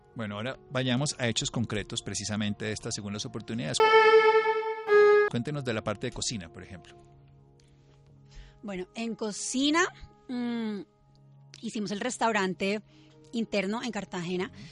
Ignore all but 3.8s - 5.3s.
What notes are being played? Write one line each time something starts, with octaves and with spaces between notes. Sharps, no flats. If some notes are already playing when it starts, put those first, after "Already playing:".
Already playing: A4
G#4